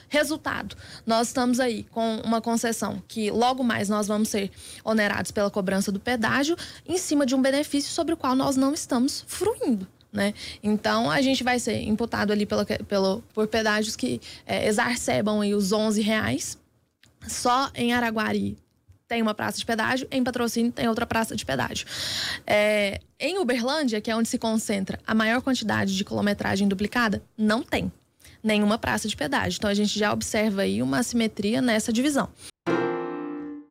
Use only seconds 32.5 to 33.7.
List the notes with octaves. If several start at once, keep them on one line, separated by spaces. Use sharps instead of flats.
E3 F3 C4 D4 A#4